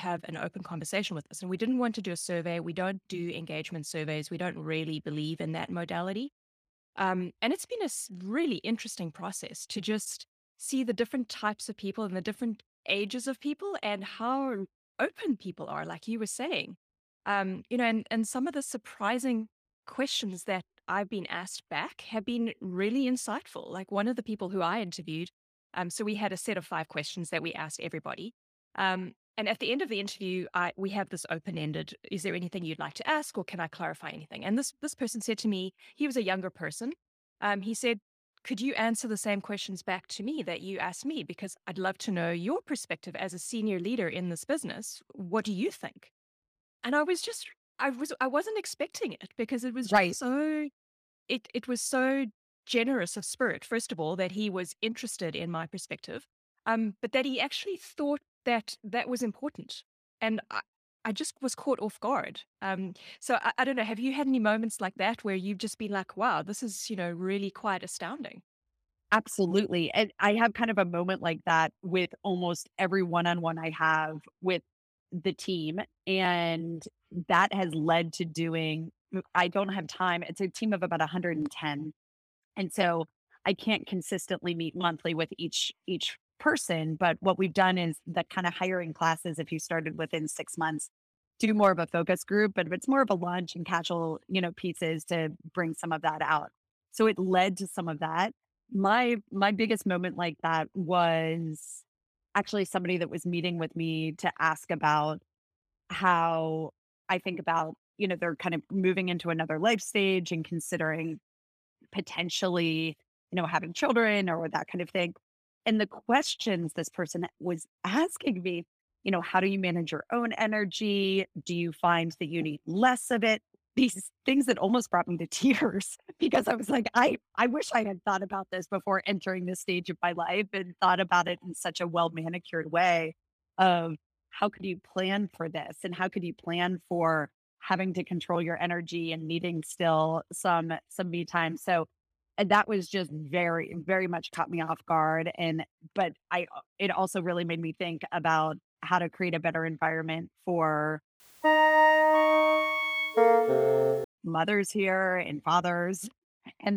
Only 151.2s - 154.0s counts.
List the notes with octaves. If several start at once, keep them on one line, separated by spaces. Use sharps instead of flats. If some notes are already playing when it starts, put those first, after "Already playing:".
D#4 A#5
C#6
A#3 A4
C3